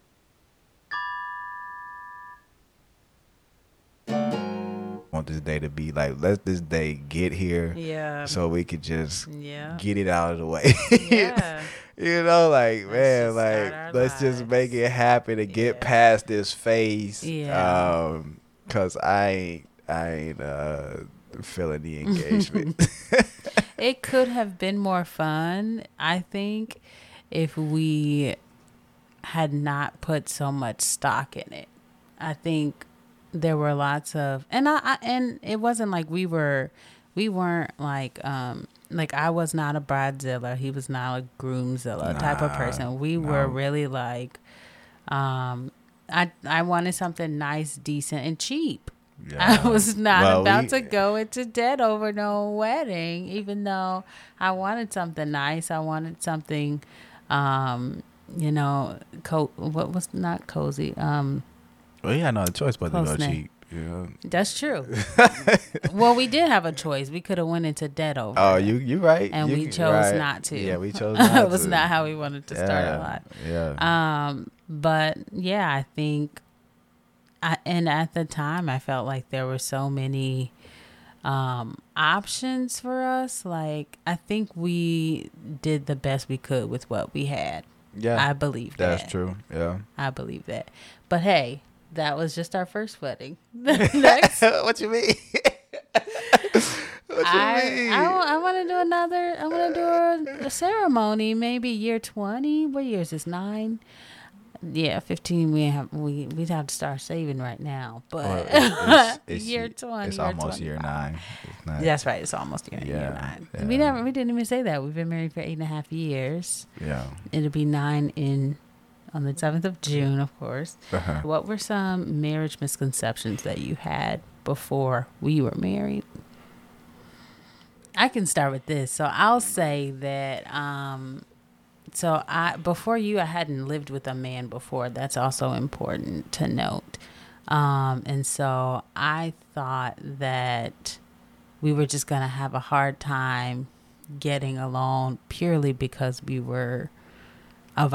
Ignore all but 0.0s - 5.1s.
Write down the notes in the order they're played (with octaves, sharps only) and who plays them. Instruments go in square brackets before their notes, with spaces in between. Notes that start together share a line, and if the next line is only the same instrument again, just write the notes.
[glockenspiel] B5 D6 G#6 A6
[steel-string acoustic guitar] A#2 C#3 A3 A#3 D5 F#5
G#2 F#3 A#4 G#5 A#5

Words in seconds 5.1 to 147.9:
want this day to be like, let this day get here Yeah. so we could just yeah. get it out of the way. Yeah. you know, like, man, like, let's just make it happen and get Yeah. past this phase. Yeah. Um, cause I ain't, I ain't, uh, feeling the engagement. it could have been more fun, I think, if we had not put so much stock in it. I think there were lots of and I, I and it wasn't like we were we weren't like um like I was not a bridezilla, he was not a groomzilla type of person. We were really like um I I wanted something nice, decent and cheap. Yeah. I was not Well, about we- to go into debt over no wedding, even though I wanted something nice. I wanted something, um, you know, co- what was not cozy. Um, Well, he had no choice but to go cheap. Yeah. that's true. well, we did have a choice. We could have went into debt over. Oh, you you right. And You- we chose right. not to. Yeah, we chose not it was to. not how we wanted to start a lot. Yeah. Um, but yeah, I think, I, and at the time, I felt like there were so many um, options for us, like I think we did the best we could with what we had. Yeah, I believe that's that. true. Yeah. I believe that. But hey, that was just our first wedding. Next, what you mean? what you I, mean? I, want to do another. I want to do a, a ceremony, maybe year twenty. What year is this? Nine. Yeah, fifteen. We have we we'd have to start saving right now, but it's- it's- year twenty. It's year almost year nine. That's right. It's almost year, year Yeah, nine. yeah. We never. We didn't even say that. We've been married for eight and a half years. Yeah. It'll be nine in on the seventh of June, of course. Uh-huh. What were some marriage misconceptions that you had before we were married? I can start with this. So I'll say that um so I before you I hadn't lived with a man before. That's also important to note. Um and so I thought that we were just going to have a hard time getting along purely because we were of